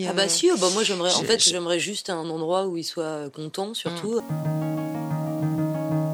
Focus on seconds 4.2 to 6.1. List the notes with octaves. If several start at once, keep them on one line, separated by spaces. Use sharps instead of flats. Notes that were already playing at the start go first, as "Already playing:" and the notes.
Already playing: A#3 C#4
D#3
D#3
C#4
C#4
A#3
D#3
A#3
D#3
D#3
C#4
D#3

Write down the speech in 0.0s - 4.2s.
Ah bah euh, si, oh bah moi j'aimerais, en fait je- j'aimerais juste un endroit où il soit content surtout Mm.